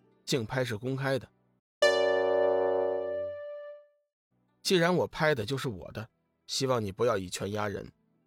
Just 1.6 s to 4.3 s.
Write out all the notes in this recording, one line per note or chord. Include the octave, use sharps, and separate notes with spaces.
F#2 D5